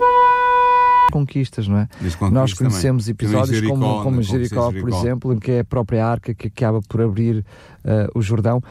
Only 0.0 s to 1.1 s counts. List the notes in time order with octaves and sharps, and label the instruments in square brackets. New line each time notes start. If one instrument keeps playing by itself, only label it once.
[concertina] B4